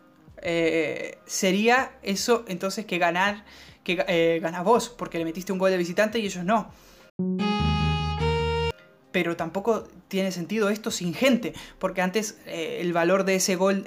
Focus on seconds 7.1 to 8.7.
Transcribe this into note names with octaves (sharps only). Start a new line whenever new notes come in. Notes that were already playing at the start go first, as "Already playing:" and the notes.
F#3
G#3 G#4
D#2
D#2
D#2
D#2 A#4
D#2